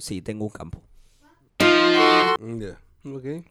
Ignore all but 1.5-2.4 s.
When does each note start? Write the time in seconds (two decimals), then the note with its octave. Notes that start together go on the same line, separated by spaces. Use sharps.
1.60 F3 D#4 F4
1.95 F#4 A4 C6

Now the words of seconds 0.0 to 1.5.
Sí, tengo un campo.